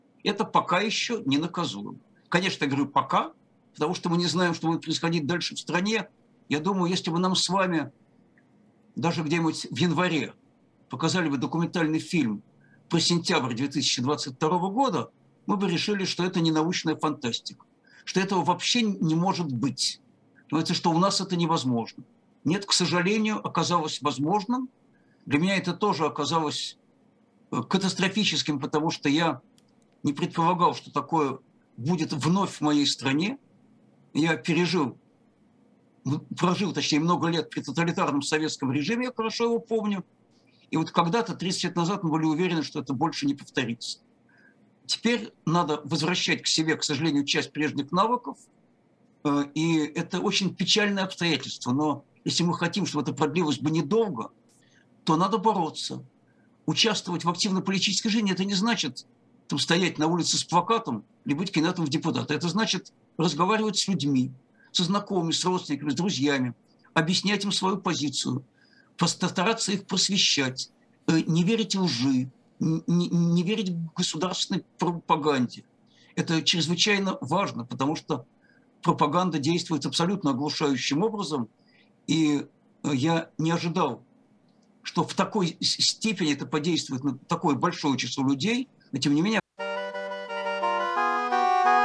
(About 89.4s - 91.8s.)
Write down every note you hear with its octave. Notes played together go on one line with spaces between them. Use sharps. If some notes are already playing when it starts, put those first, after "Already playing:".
G3 A#4 A#5
B4 B5
G3 B4 B5
B4 B5
G3 A#4 A#5
B5
A#4 A#5
F4 A#4 A#5
B4 B5
B3 G#4 G#5
F#4 G4 G5
B3 G#4 G#5